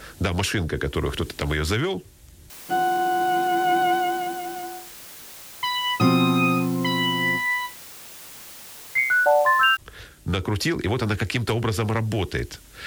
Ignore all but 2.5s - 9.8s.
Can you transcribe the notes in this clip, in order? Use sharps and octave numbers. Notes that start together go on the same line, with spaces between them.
F4 F#5
B5
B2 F3 C4 D#6
B5
C7 C#7
F#6
D5 F#5 A5
C6 A6
E6 G6 F7